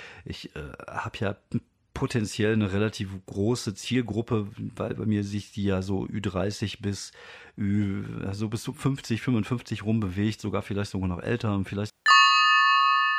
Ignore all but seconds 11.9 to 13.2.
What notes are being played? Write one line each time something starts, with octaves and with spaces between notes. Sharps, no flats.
C#6 D#6 A6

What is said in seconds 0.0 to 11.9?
Ich äh, habe ja potenziell eine relativ große Zielgruppe, weil bei mir sich die ja so Ü30 bis Ü, also bis zu 50, 55 rum bewegt, sogar vielleicht sogar noch älter und vielleicht